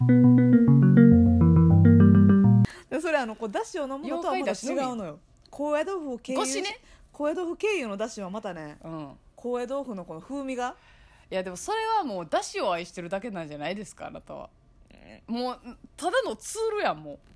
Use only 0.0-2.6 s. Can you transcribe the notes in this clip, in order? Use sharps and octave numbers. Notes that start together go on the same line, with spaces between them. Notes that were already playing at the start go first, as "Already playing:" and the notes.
Already playing: B2
B3
B2
B3
A#3
C#3
F#3
A#3
F2
F2
E3
E3
G2
A#3
G3
G3
G3
A#2